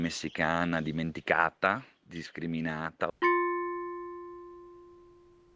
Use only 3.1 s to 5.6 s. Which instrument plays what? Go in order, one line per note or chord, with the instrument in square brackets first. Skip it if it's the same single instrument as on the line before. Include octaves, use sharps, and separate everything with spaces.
[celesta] F4 C6 A6 C#7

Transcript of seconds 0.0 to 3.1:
messicana dimenticata, discriminata,